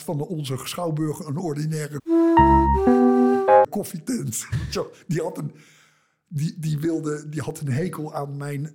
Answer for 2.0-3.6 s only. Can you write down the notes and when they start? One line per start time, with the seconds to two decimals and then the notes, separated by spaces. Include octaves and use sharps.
2.07 E4
2.37 C#2 A#5
2.74 G4
2.87 B3
3.48 C5 D#5 G#5